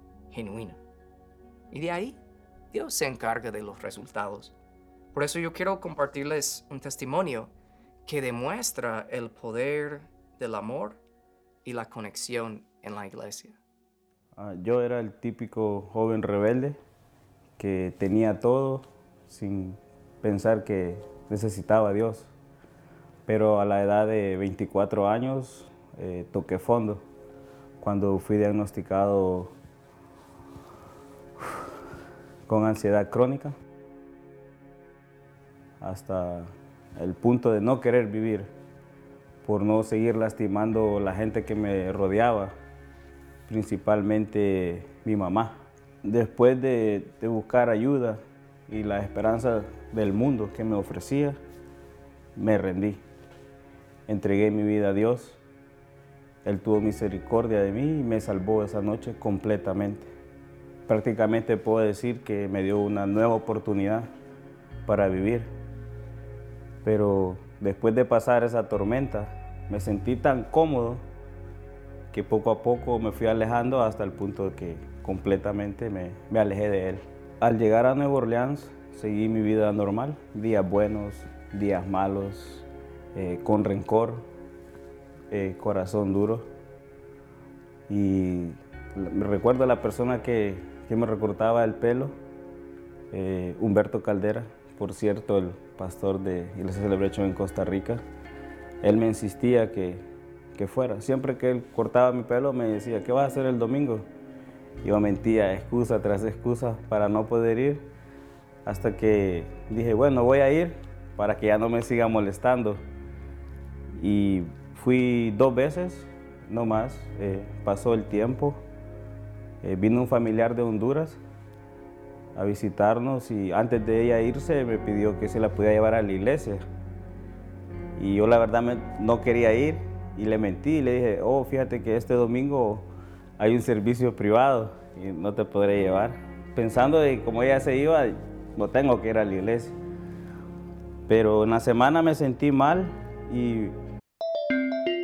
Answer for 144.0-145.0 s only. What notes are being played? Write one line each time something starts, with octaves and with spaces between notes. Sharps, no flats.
E5
D5
C4
E5
F4